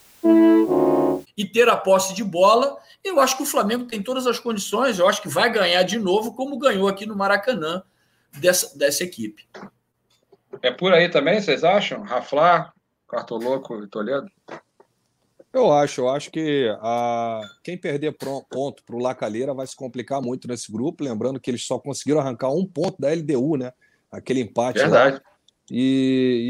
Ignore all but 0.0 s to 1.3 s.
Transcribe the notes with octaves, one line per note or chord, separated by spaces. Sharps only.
A3 E4
D2 D#3 C#4 D#4 F4 F#4